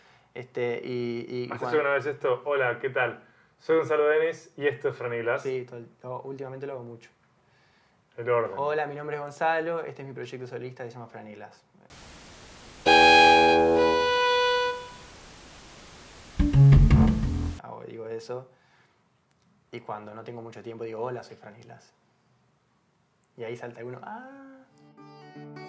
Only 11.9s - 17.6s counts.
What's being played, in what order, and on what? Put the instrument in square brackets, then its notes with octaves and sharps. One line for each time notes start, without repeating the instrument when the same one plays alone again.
[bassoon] E2 [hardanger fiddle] G5 G#5
[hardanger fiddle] B4
[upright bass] D4
C#3
F1 D2
F1 D2
E3
E1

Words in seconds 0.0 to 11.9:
Este, y, y ¿Has hecho una vez esto? Hola, ¿qué tal? Soy Gonzalo Denis y esto es Franny Glass. Sí, últimamente lo hago mucho. Hola, mi nombre es Gonzalo, este es mi proyecto solista que se llama Franilas.